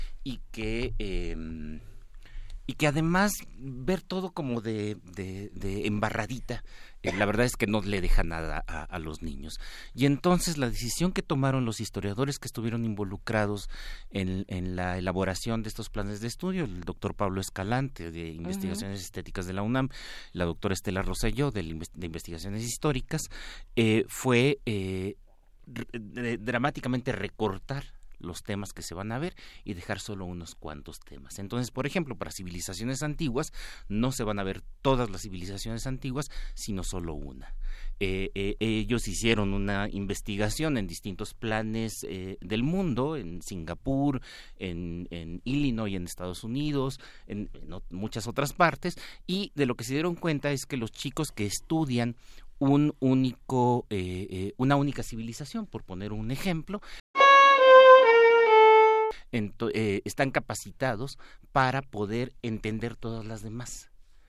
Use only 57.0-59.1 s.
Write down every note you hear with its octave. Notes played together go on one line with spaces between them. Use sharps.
C#5
C5
A#4
A4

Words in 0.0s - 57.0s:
y que em, y que además ver todo como de, de, embarradita, eh, la verdad es que no le deja nada a, los niños. Y entonces la decisión que tomaron los historiadores que estuvieron involucrados en, en la elaboración de estos planes de estudio, el doctor Pablo Escalante de Investigaciones Estéticas de la UNAM, la doctora Estela Roselló de, Investigaciones Históricas, eh, fue eh, dramáticamente recortar los temas que se van a ver y dejar solo unos cuantos temas. Entonces, por ejemplo, para civilizaciones antiguas no se van a ver todas las civilizaciones antiguas, sino solo una. Eh, eh, ellos hicieron una investigación en distintos planes eh, del mundo, en Singapur, en, en, Illinois, en Estados Unidos, en muchas otras partes, y de lo que se dieron cuenta es que los chicos que estudian un único, eh, eh, una única civilización, por poner un ejemplo,